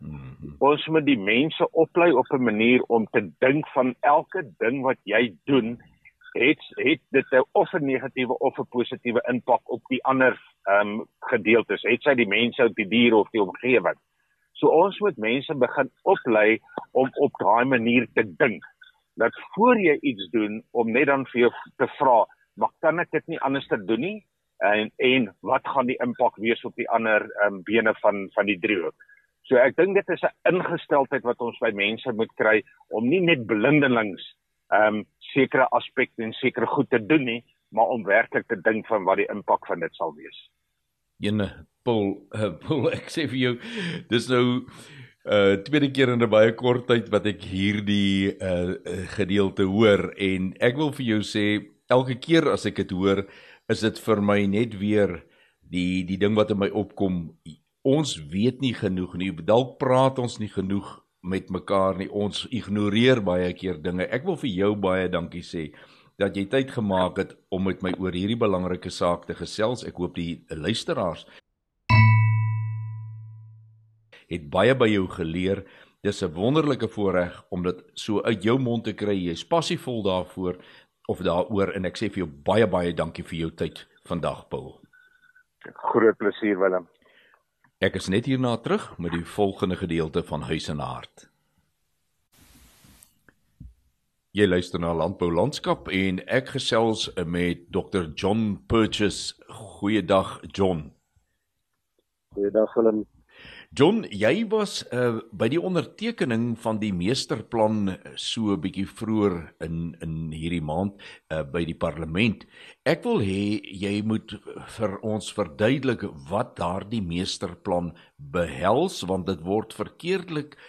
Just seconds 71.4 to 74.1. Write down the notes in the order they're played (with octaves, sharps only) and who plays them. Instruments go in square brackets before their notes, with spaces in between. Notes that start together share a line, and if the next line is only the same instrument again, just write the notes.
[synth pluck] A2 B5 B6 C#7 E7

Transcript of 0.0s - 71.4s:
Mm -hmm. Ons moet die mense oplei op 'n manier om te dink van elke ding wat jy doen het het dit 'n of 'n negatiewe of 'n positiewe impak op die ander ehm um, gedeeltes, het sy die mense, die diere of die omgewing. So ons moet mense begin oplei om op daai manier te dink. Dat voor jy iets doen om net dan vir jou te vra, "Maar kan ek dit nie anders te doen nie?" En en wat gaan die impak wees op die ander um, bene van van die driehoek. So ek dink dit is 'n ingesteldheid wat ons by mense moet kry om nie net blindelings ehm um, sekere aspekte en sekere goed te doen nie, maar om werklik te dink van wat die impak van dit sal wees. Ene Paul, uh, Paul ek sê vir jou, dis nou uh tweede keer in 'n baie kort tyd wat ek hierdie uh gedeelte hoor en ek wil vir jou sê elke keer as ek dit hoor, is dit vir my net weer die die ding wat in my opkom. Ons weet nie genoeg nie. Dalk praat ons nie genoeg met mekaar nie. Ons ignoreer baie keer dinge. Ek wil vir jou baie dankie sê dat jy tyd gemaak het om met my oor hierdie belangrike saak te gesels. Ek hoop die luisteraars